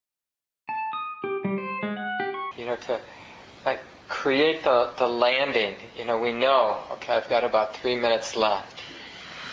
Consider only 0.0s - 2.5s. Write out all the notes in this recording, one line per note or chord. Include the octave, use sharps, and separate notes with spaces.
A5
D#6
G4
G3
C5
G#3
F#5
G4
C#6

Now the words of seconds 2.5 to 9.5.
you know, to create the, the landing. You know, we know, okay, I've got about three minutes left.